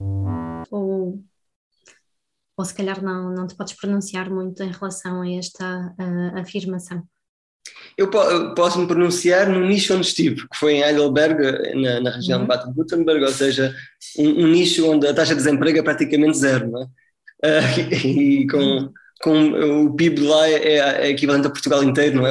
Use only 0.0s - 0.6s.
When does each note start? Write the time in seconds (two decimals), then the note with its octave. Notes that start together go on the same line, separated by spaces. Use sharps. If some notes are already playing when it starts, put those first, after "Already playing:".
Already playing: G2
0.23 E2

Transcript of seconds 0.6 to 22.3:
Ou, ou se calhar não, não te podes pronunciar muito em relação a esta uh, afirmação? Eu posso me pronunciar no nicho onde estive, que foi em Heidelberg, na, na região uhum. de Baden-Württemberg, ou seja, um, um, nicho onde a taxa de desemprego é praticamente zero, não é? Uh, e com, com o PIB lá é, é, equivalente a Portugal inteiro, não é?